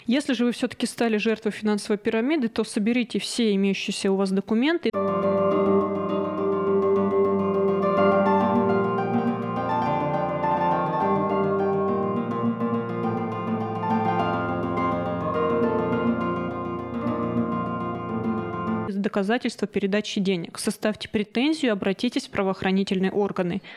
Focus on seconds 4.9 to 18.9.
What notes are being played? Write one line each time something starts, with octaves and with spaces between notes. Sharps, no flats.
G2 D5
F3
G2 D5
F3
G2 D#4
G2
G2
F3
G2 D#4
F3
G2 G4
F3
G2
G2
G2
G2
G2
F3
G2
F3
F3 D5
G2 F5
G2 G5
G2 A5
A#2 G5
A#2
F3 F5
F3
F3 G5
A#2 G5
A#2
F3
F2 G5
F2 A5
D3 G5
D3
F2 G5
D3
F3 A5
G5
F3 A5
D#3 G5
D#3
A5
G2 G5
D#3
G2 F5
D#3
D#3 G5
D#3
A#2 G5
F3
A#2
A#2
A#2
A#2
A#2
F3
A2 G5
A2
F3
A2
F3 G5
F3
A5
A2 G5
F3 G5
F2 F5
F2
F2
F2
F2 C5
F2
F2
D#3
F3 A#4
A#2
A#2 A4
F3
A#2 F4
A#2
F3 F4
F3
F3
F3
F3
A#2
D4
A#2 D#4
F3
A#2
F3
F3
F3
F3
A2
A2 F4
F3
F3
A2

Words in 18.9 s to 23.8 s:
и доказательства передачи денег. Составьте претензию, обратитесь в правоохранительные органы.